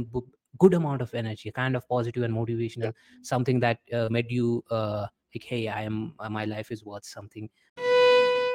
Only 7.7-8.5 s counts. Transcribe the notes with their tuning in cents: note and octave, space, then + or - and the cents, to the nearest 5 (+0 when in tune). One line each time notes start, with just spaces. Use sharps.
B4 +10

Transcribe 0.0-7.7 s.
a good amount of energy kind of positive and Yeah. motivational something that uh, made you uh, like hey i am uh, my life is worth something